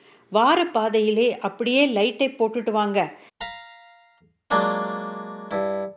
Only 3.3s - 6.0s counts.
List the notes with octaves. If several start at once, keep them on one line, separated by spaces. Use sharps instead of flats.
F5 A#5 B5
F#3 G#3 A#3 D4 F4
G2 E4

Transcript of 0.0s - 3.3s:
வார பாதையிலே அப்படியே லைட்டை போட்டுட்டு வாங்க.